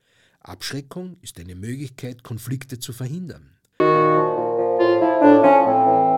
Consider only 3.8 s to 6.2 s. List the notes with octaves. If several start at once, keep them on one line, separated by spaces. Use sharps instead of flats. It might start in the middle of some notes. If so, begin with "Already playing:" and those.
Already playing: D#3 F#4
A#2
F3
A#2
F3
A2 F4
F3 E4
A2 D4
F3 C#4
A2 C4
E3